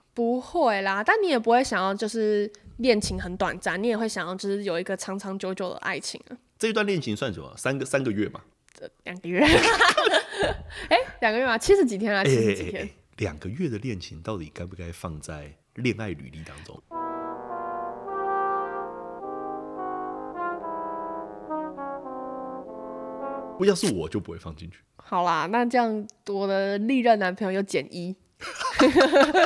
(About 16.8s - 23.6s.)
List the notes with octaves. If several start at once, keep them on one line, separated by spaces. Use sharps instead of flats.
B2 G3 A#3 E4
F4
G#2 F3 A#3 G4
G#2 D#3 G#3 C4 G4
F#4
G#2 E3 G3 F4
E4
F#2 D#3 F#3 D#4
C#4
C4
G#2 F3 A3 C4
C#4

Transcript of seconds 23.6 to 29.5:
要是我就不会放进去。好啦，那这样我的历任男朋友又减一。